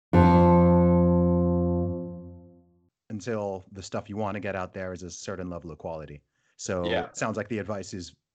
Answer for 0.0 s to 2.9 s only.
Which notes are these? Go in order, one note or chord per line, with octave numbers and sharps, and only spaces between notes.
F2 A4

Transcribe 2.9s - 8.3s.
until the stuff you want to get out there is a certain level of quality. So yeah. sounds like the advice is